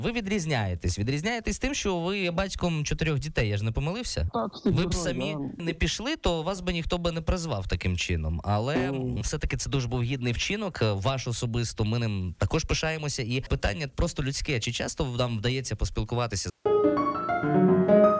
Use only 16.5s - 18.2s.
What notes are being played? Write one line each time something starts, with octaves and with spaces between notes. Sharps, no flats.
G#4
D4
C#6
E6
F5
D3
F#3
F#2
G#3
D#6